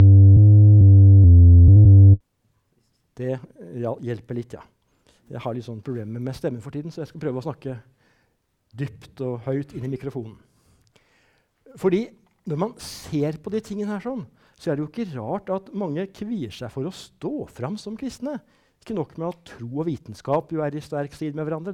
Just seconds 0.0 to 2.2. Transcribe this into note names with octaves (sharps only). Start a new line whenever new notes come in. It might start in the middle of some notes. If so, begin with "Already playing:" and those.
Already playing: G2
G#2
G2
F2
G2
G#2
G2